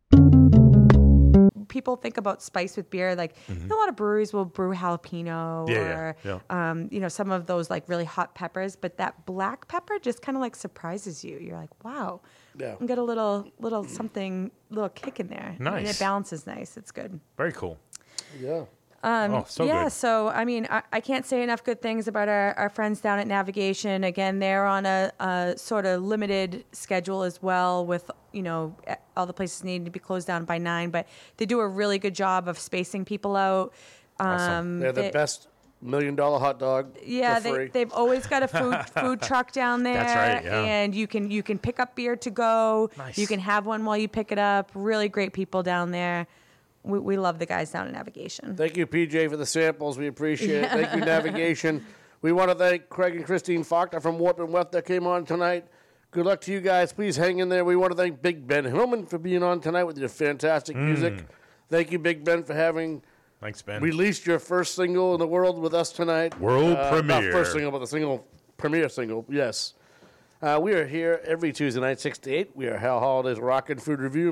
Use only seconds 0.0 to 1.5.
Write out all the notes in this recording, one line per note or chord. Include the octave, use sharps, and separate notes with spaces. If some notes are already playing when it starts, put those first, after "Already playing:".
F2 D3 C#4
C4
D2 C3 A3
G#3
C#2 C#3
G3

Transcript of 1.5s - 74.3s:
people think about spice with beer, like you know, a lot of breweries will brew jalapeno Mm-hmm. Yeah, or yeah, Um, you know some of those like really hot peppers, but that black pepper just kind of like surprises you. You're like, wow, Yeah. and get a little little something, little kick in there. and Nice. it balances nice. It's good. Very cool. Yeah. Um, Oh, so yeah, good. so I mean, I, I can't say enough good things about our, our friends down at Navigation. Again, they're on a, a sort of limited schedule as well, with you know all the places needing to be closed down by nine, but they do a really good job of spacing people out. Um, They're the they- best million dollar hot dog. Yeah, for they, free. they've always got a food food truck down there, That's right, yeah. and you can you can pick up beer to go. Nice. You can have one while you pick it up. Really great people down there. We, we love the guys down in Navigation. Thank you, PJ, for the samples. We appreciate it. Thank you, Navigation. We want to thank Craig and Christine Faulkner from Warp and Weft that came on tonight. Good luck to you guys. Please hang in there. We want to thank Big Ben Hillman for being on tonight with your fantastic Mm. music. Thank you, Big Ben, for having Thanks, Ben. released your first single in the world with us tonight. World Not premiere. first single, but the single premiere single. Yes. Uh, we are here every Tuesday night, 6 to 8. We are Hal Holiday's Rock N Food Revue.